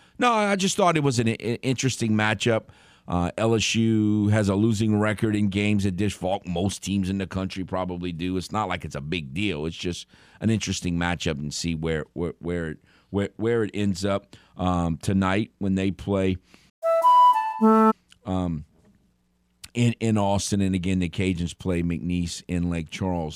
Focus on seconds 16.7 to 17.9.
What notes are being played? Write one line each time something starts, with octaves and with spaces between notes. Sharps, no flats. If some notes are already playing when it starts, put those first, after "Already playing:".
E5
B5
A5
A3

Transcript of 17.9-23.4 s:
Um, in, in Austin, and again, the Cajuns play McNeese in Lake Charles.